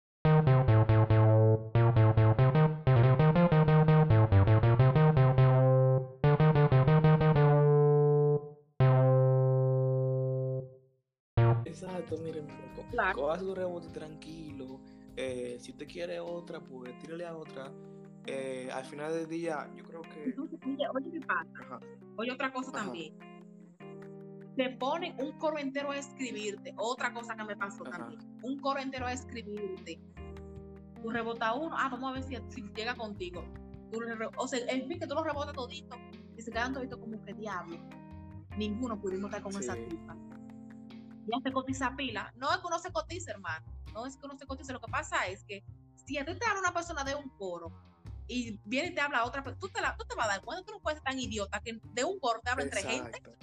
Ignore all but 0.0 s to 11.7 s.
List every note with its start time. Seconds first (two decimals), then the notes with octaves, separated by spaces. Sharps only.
0.25 D#3
0.47 C3
0.68 A2
0.89 A2
1.10 A2
1.75 A#2
1.96 A2
2.17 A2
2.39 C3
2.55 D#3
2.87 C3
2.96 A#2
3.03 C3
3.19 D#3
3.35 F3
3.52 D#3
3.68 D#3
3.88 D#3
4.10 A2
4.32 G2
4.47 A2
4.63 A#2
4.79 C3
4.95 D#3
5.17 C3
5.38 C3
6.24 D3
6.40 D#3
6.55 D3
6.72 C3
6.87 D#3
7.04 D#3
7.21 D#3
7.36 D3
8.80 C3
11.37 A#2